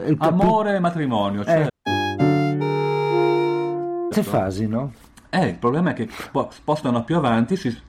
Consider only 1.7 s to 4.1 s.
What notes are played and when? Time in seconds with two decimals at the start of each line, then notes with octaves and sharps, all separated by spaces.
1.86 G2 F4 G#5
2.19 D3 F#3 D4 F5
2.61 G#4 A#4
3.10 F4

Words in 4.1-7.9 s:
c'è fasi, no? Eh, il problema è che spo- spostano più avanti, si-